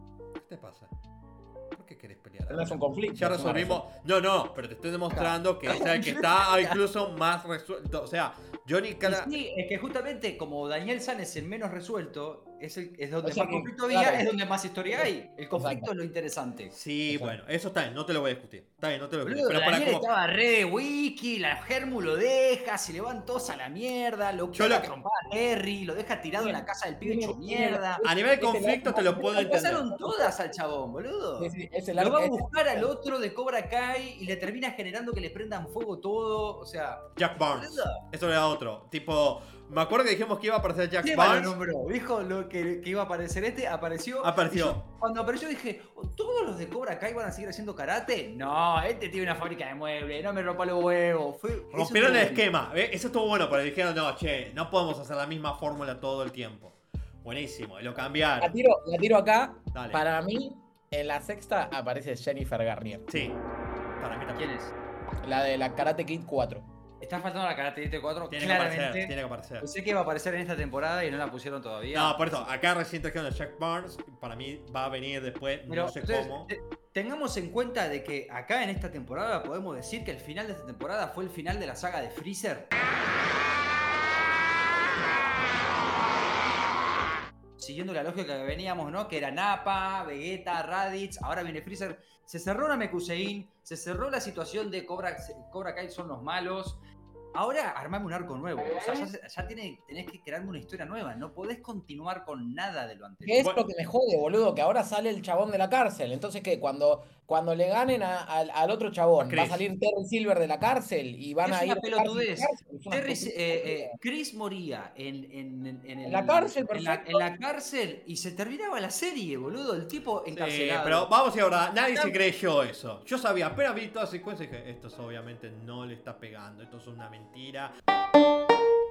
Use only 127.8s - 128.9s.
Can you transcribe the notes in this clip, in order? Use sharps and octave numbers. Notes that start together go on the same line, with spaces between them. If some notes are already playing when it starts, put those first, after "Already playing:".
G4
D4
A#4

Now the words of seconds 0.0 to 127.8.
¿qué te pasa? ¿Por qué querés pelear? No es un conflicto. Ya resolvimos. No, no, pero te estoy demostrando que que está incluso más resuelto. O sea, Johnny cada. sí, es que justamente como Daniel San es el menos resuelto, es, el, es donde O sea más que, conflicto había, claro. es donde más historia hay. El conflicto Exacto. es lo interesante. Sí, bueno, eso está bien, no te lo voy a discutir. Está bien, no te lo voy a discutir. Pero para Daniel como. estaba re de wiki, la Germu lo deja, se le van todos a la mierda, lo que- trompada a Terry, lo deja tirado en la casa del pibe hecho mierda. A nivel de conflicto te lo puedo Le entender. pasaron todas al chabón, boludo. Sí, sí, es el Lo va a es- buscar al otro de Cobra Kai y le termina generando que le prendan fuego todo. O sea, Jack Barnes. Boludo. Eso era otro. Tipo, me acuerdo que dijimos que iba a aparecer Jack ¿Qué lo Barnes. nombró? Dijo lo que, que iba a aparecer este, apareció. Apareció. Yo, cuando apareció dije, ¿todos los de Cobra Kai van a seguir haciendo karate? No, este tiene una fábrica de muebles, no me rompa los huevos. Fue, Rompieron el esquema. ¿eh? Eso estuvo bueno, pero dijeron, no, che, no podemos hacer la misma fórmula todo el tiempo. Buenísimo, y lo La cambiaron. tiro, la tiro acá. Dale. Para mí, en la sexta aparece Jennifer Garnier. Sí, para mí también. ¿Quién es? La de la Karate Kid 4. Está faltando la Kid 4, Tiene que aparecer, claramente. tiene que aparecer. Pensé que iba a aparecer en esta temporada y no la pusieron todavía. No, por eso, acá recién trajeron a Jack Barnes. Para mí va a venir después, Pero, no sé entonces, cómo. te- tengamos en cuenta de que acá en esta temporada podemos decir que el final de esta temporada fue el final de la saga de Freezer. Siguiendo la lógica que veníamos, ¿no? Que era Nappa, Vegeta, Raditz, ahora viene Freezer. Se cerró Namekusein, se cerró la situación de Cobra, Cobra Kai son los malos. Ahora armame un arco nuevo. O sea, ya, ya tiene- tenés que crearme una historia nueva. No podés continuar con nada de lo anterior. Que es Bueno. lo que me jode, boludo, que ahora sale el chabón de la cárcel. Entonces, que cuando, cuando le ganen a- al, al otro A chabón, Chris. va a salir Terry Silver de la cárcel y van Es a ir. una a la cárcel, pelotudez. es una Terry, eh, eh, Chris moría en, en, en, en el- la cárcel, en la, perfecto. en la cárcel y se terminaba la serie, boludo. El tipo Sí, encarcelado. pero vamos y ahora, nadie se creyó eso. Yo sabía, apenas vi toda la secuencia y dije, esto es obviamente no le está pegando, esto es una mentira.